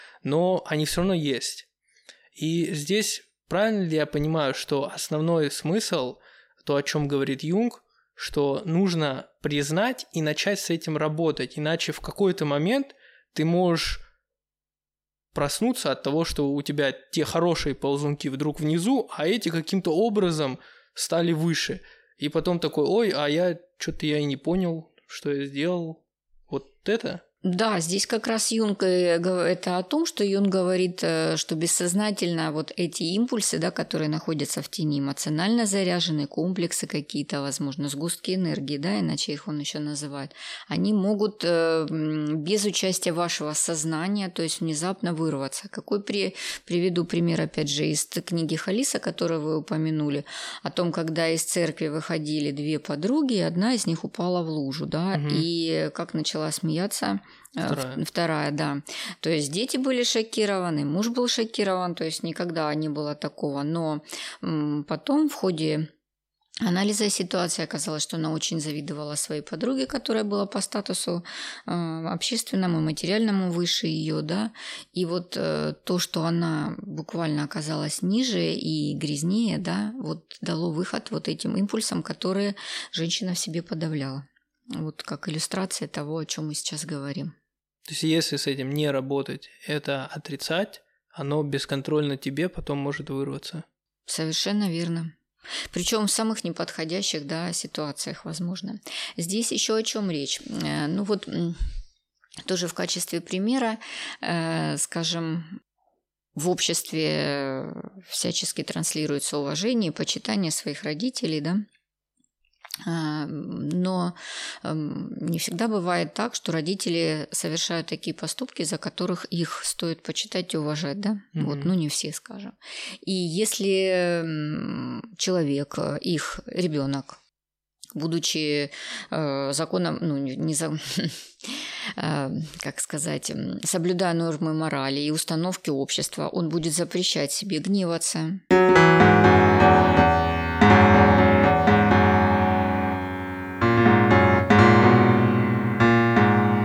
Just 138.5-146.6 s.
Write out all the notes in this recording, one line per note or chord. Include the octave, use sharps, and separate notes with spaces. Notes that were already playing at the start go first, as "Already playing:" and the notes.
F#3
F#3
E3
G#2
F#2
E2
E2
G#2
F#2
E2
F#2
E2
G#2
F#2
A#2
A#2
G#2
F#2
G#2
A#2
B2
A#2
G#2